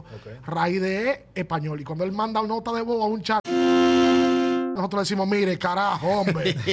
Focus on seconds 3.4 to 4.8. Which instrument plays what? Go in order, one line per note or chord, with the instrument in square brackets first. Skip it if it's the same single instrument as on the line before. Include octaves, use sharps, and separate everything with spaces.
[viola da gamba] C4 F4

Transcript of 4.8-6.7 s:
nosotros le decimos, mire, carajo, hombre.